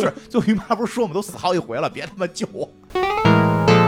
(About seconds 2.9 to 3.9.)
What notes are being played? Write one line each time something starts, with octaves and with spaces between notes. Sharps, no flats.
F#4
G4
G#4
A4
A2 E3 G#3 A#4
A#2 F3 G#3 A4